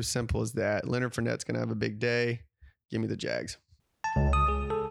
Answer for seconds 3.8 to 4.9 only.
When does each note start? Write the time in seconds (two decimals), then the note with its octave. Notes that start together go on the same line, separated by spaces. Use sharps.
4.04 A5
4.16 C#2
4.33 D#6
4.48 G#4
4.70 A4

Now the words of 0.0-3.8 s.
Simple as that. Leonard Fournette's gonna have a big day. Give me the Jags.